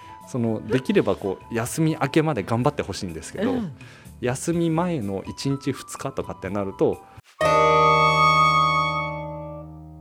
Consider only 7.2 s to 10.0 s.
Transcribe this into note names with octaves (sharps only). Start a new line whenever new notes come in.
D#2 D4 D#5 C#6 D#6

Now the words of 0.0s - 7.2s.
そのできればこう休み明けまで頑張ってほしいんですけど、うん。休み前の1日2日とかってなると